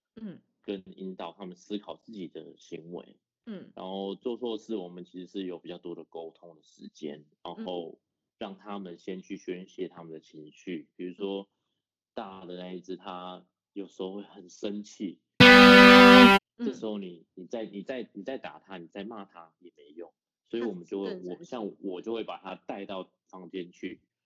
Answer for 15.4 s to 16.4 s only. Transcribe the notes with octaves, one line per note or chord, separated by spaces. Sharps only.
G3 B3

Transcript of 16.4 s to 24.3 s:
这时候你你再你再你再打他，你再骂他也没用，所以我们就会我像我就会把他带到房间去。